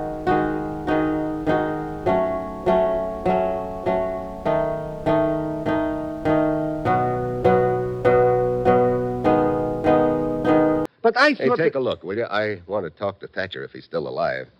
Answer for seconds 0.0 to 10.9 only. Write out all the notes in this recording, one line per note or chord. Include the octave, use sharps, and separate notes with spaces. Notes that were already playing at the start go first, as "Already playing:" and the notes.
Already playing: D#3 G#3 D#4 F#4
D#3 G#3 D#4 F#4
D#3 G#3 D#4 F#4
D#3 G#3 D#4 F#4
F#3 A3 C#4
F#3 A3 C#4
F#3 A3 C#4
F#3 A3 C#4
D#3 A3 D#4
D#3 A3 D#4
D#3 A3 D#4
D#3 A3 D#4
B2 F#3 B3 F#4
B2 F#3 B3 F#4
B2 F#3 B3 F#4
B2 F#3 B3 F#4
D#3 G#3 B3 D#4
D#3 G#3 B3 D#4
D#3 G#3 B3 D#4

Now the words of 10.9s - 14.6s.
But I thought. Hey, thought. take a look, will you? I want to talk to Thatcher if he's still alive.